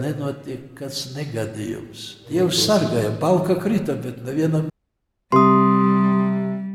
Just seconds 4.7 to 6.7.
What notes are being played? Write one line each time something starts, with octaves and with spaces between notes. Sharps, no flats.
C3 G3 C6 D#6